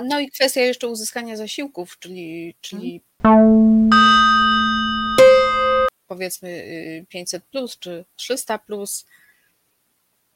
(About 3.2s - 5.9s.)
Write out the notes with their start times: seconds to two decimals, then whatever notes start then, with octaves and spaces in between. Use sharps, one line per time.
3.25 A3
3.92 D#6 G6
5.18 C5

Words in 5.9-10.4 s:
powiedzmy 500 plus czy 300 plus.